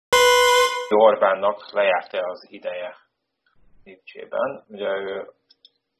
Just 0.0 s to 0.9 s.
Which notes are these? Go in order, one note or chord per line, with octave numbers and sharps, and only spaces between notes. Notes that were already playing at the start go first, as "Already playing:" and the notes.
B4 C6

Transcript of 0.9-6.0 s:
Orbánnak lejárt-e az ideje Lipcsében. Ugye ő